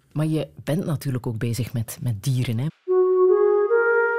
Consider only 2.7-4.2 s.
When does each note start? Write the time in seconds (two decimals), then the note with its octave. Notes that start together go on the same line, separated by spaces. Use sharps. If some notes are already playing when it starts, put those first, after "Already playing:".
2.88 F#4
3.29 G#4
3.69 A#4